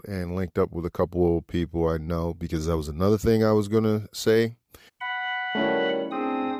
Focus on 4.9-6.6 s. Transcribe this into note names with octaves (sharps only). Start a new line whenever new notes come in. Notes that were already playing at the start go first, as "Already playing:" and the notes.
F#5 B5
D#3 F#3 G3 A3 C#4 E4
C4 D4 G#4 D#6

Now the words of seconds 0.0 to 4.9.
and linked up with a couple of people I know because that was another thing I was gonna say.